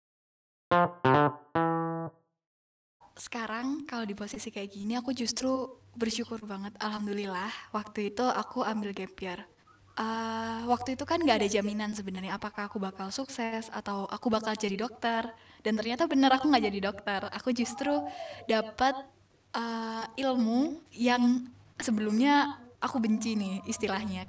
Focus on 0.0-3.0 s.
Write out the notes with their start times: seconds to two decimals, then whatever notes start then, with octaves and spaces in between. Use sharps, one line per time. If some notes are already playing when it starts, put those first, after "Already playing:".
0.71 F3
1.05 C3
1.14 D3
1.55 E3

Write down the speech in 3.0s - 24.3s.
sekarang kalau di posisi kayak gini aku justru bersyukur banget alhamdulillah waktu itu aku ambil gap year. Eh, waktu itu kan nggak ada jaminan sebenarnya apakah aku bakal sukses atau aku bakal jadi dokter. Dan ternyata bener aku nggak jadi dokter. Aku justru dapat eh, ilmu yang sebelumnya aku benci nih istilahnya.